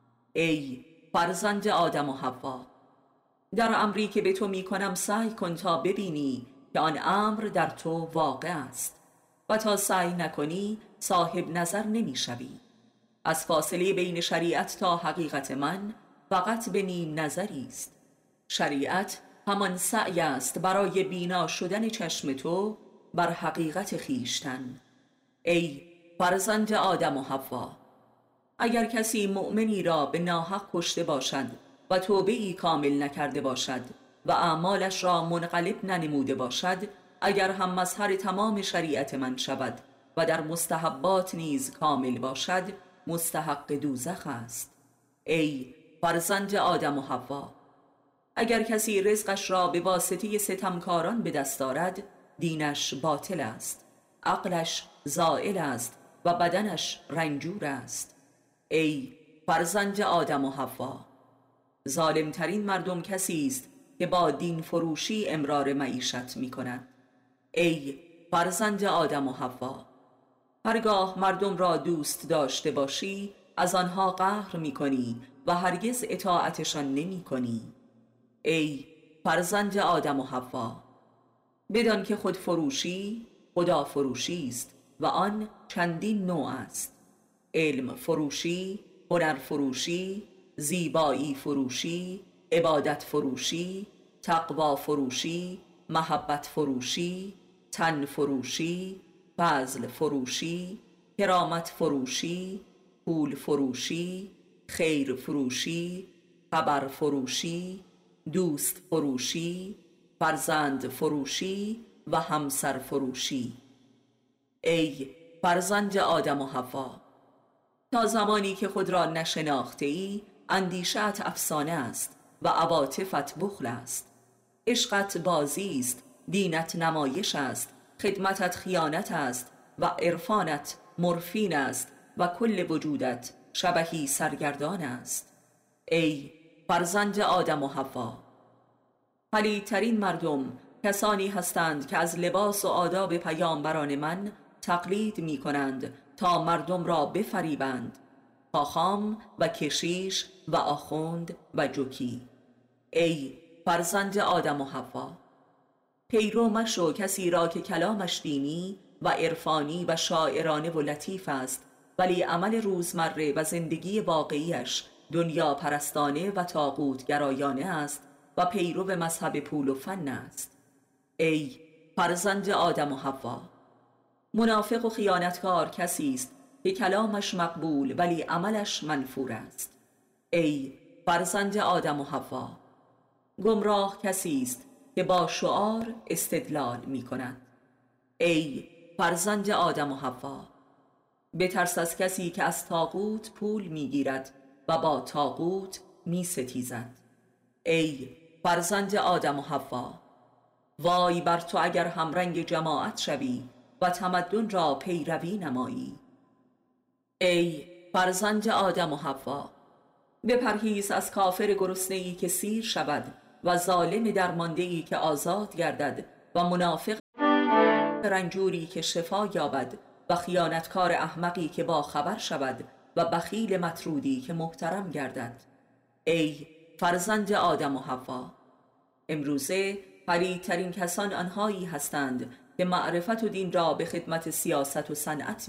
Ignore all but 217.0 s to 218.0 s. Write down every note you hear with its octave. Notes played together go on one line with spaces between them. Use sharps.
B3 D4 G4
E3 A3 D4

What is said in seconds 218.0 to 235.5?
رنجوری که شفا یابد و خیانتکار احمقی که با خبر شود و بخیل مطرودی که محترم گردد. ای فرزند آدم و حوا امروزه فریدترین کسان آنهایی هستند که معرفت و دین را به خدمت سیاست و صنعت